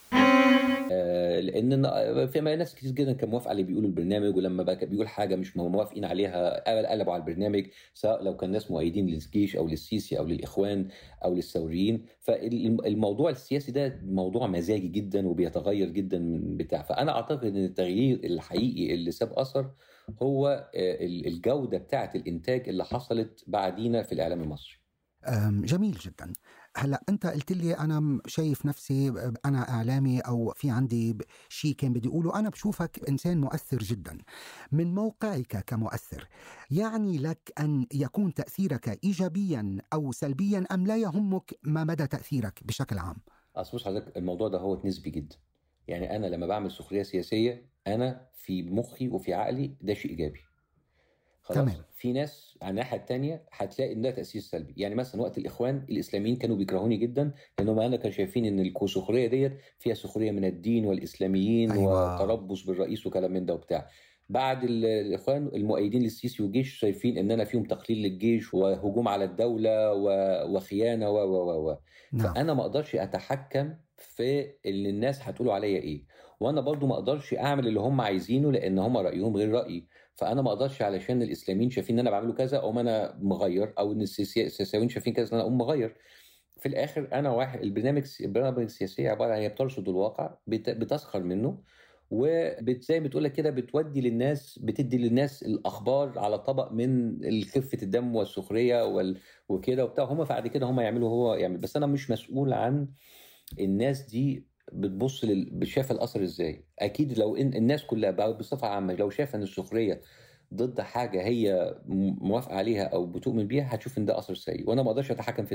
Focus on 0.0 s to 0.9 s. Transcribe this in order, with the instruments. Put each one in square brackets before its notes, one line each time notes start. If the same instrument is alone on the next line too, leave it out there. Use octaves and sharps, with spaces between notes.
[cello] C4 C#4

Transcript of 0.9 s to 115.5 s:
لأن في ناس كتير جدا كان موافقه على اللي بيقولوا البرنامج ولما بقى بيقول حاجة مش موافقين عليها قلبوا على البرنامج سواء لو كان ناس مؤيدين للجيش أو للسيسي أو للإخوان أو للثوريين. فالموضوع السياسي ده موضوع مزاجي جدا وبيتغير جدا من بتاع. فأنا أعتقد إن التغيير الحقيقي اللي ساب أثر هو آه، الجودة بتاعة الإنتاج اللي حصلت بعدينا في الإعلام المصري. جميل جدا. هلأ أنت قلت لي أنا شايف نفسي أنا إعلامي أو في عندي شيء كان بدي أقوله أنا بشوفك إنسان مؤثر جدا. من موقعك كمؤثر يعني لك أن يكون تأثيرك ايجابيا أو سلبيا أم لا يهمك ما مدى تأثيرك بشكل عام؟ أصل بص حضرتك الموضوع ده هو نسبي جدا. يعني أنا لما بعمل سخرية سياسية أنا في مخي وفي عقلي ده شيء إيجابي. خلاص تمام. في ناس على الناحية الثانية هتلاقي ان ده تأثير سلبي يعني مثلا وقت الإخوان الإسلاميين كانوا بيكرهوني جدا لأنهم أنا كانوا شايفين إن السخريه ديت فيها سخريه من الدين والإسلاميين أيوة. وتربص بالرئيس وكلام من ده وبتاع بعد ال- الإخوان المؤيدين للسيسي والجيش شايفين إن أنا فيهم تقليل للجيش وهجوم على الدولة وخيانة و و و و. نعم. فأنا ما أقدرش أتحكم في اللي الناس هتقولوا عليا إيه. وأنا برضو ما أقدرش أعمل اللي هم عايزينه لأن هم رأيهم غير رأيي. فأنا ما أقدرش علشان الإسلاميين شايفين إن أنا بعمله كذا أقوم أنا مغير أو إن السياسي- السياسيين شايفين كذا إن أنا أقوم مغير. في الآخر أنا واحد البرنامج البرامج السياسيه عبارة عن هي بترصد الواقع بت- بتسخر منه. وزي ما بتقول لك كده بتودي للناس بتدي للناس الأخبار على طبق من خفة الدم والسخرية وال... وكده وبتاع. هم بعد كده هم يعملوا هو يعمل. بس أنا مش مسؤول عن الناس دي بتبص لل... شايفه الأثر إزاي. أكيد لو ان الناس كلها بصفة عامة لو شايفة إن السخرية ضد حاجة هي موافقة عليها أو بتؤمن بيها هتشوف إن ده أثر سيء وأنا ما أقدرش أتحكم في